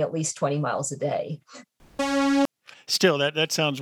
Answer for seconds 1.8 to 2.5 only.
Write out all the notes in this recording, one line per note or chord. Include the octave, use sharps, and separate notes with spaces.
C#4